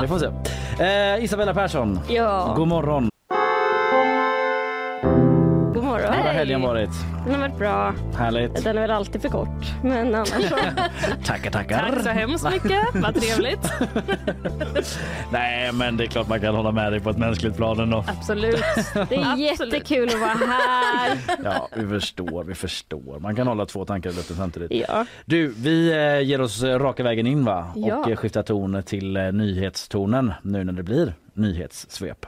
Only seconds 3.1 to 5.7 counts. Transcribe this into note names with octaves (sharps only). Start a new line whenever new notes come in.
F#4 G#4 A4 C5 F#5
C4
E2 C3